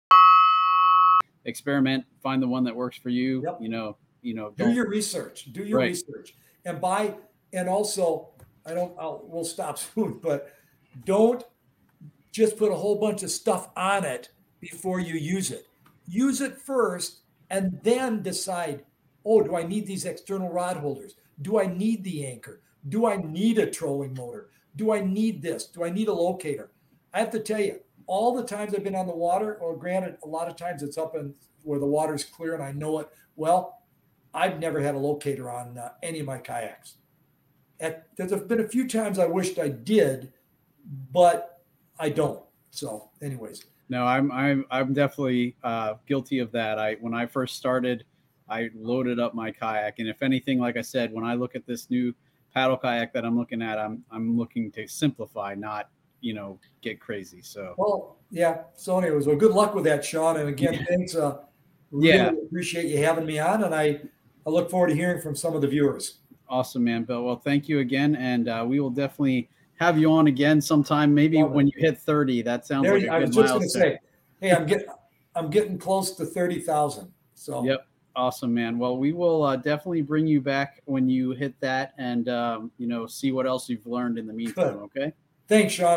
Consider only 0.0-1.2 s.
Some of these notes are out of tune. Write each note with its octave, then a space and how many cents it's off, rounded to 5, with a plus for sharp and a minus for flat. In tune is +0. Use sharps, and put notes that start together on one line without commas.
C#6 +0 E6 -45